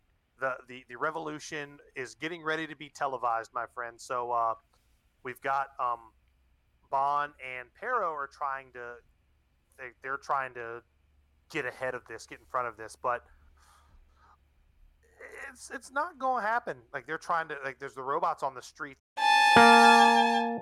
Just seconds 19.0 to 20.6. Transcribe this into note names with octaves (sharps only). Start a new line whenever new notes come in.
G#5 A5
A#3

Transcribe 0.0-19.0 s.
the the, the revolution is getting ready to be televised, my friend. So uh we've got um Bond and Pero are trying to they, they're trying to get ahead of this, get in front of this, but it's it's not going to happen. Like they're trying to like there's the robots on the street.